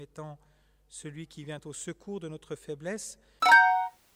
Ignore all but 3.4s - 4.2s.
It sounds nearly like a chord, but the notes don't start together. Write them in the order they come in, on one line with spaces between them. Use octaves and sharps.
E6 F#5 A#5 G6